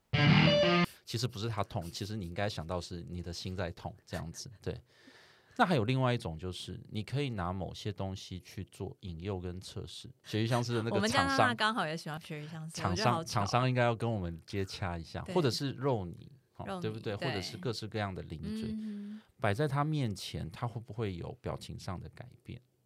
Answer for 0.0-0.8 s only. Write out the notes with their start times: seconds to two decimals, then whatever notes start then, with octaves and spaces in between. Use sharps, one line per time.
0.14 D3 D4
0.27 D#2 G3
0.47 D5
0.63 F3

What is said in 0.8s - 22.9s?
其实不是他痛，其实你应该想到是你的心在痛，这样子对。那还有另外一种，就是你可以拿某些东西去做引诱跟测试。鳕鱼相思的那个我们家厂商，娜娜刚好也喜欢鳕鱼相思，厂商厂巧商应该要跟我们接洽一下，或者是肉泥，对不对？或者是各式各样的零嘴，嗯摆在他面前，他会不会有表情上的改变？